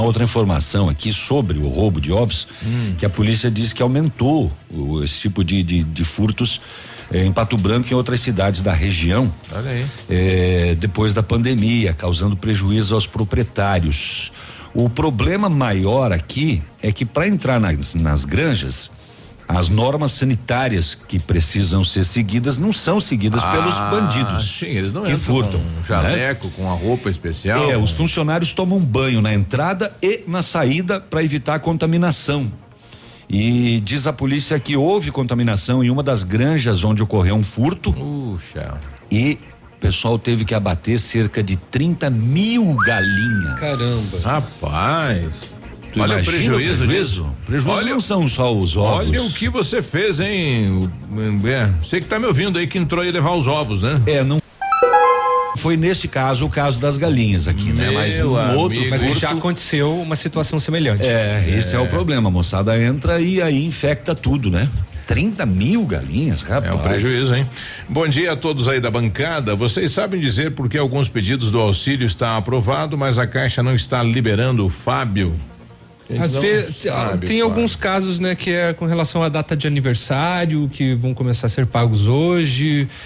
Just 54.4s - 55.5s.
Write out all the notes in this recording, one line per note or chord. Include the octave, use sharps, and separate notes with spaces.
G5
E6
B4
G#5
C6